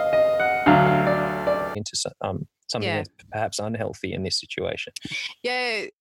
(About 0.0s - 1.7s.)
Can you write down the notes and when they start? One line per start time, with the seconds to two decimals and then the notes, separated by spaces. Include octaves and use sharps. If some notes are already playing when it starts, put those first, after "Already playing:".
Already playing: D#5 F5
0.13 D#5
0.40 F#5
0.66 D2 D3 F#3 F5
0.87 F5
1.07 D5
1.47 D5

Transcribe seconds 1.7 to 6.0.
into um, something yeah. that's perhaps unhealthy in this situation? Yeah,